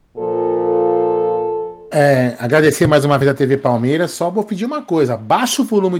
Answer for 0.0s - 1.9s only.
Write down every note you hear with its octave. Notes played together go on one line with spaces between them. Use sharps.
A#2 F3 A4
A4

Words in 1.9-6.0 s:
é, agradecer mais uma vez a TV Palmeiras. Só vou pedir uma coisa: baixa o volume